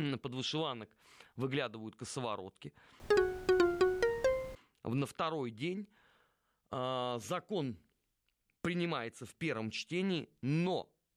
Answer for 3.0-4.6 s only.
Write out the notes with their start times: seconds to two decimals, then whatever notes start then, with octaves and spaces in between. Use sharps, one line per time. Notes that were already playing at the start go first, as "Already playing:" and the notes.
3.10 G#4
3.17 F#4
3.49 F#4
3.60 F4
3.81 F#4
4.02 A#4
4.24 C5